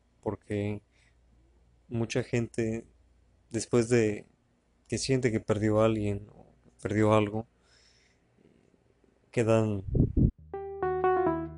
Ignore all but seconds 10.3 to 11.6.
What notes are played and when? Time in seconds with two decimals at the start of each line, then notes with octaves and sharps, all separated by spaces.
10.39 D#2
10.54 G4
10.83 D#2 F#4
11.04 F#4
11.17 F4
11.27 D#2 E4